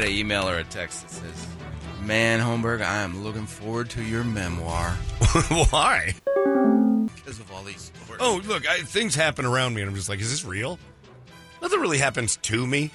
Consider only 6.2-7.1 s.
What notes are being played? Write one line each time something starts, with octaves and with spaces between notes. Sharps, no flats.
C#5
G4
C#4
C4
A3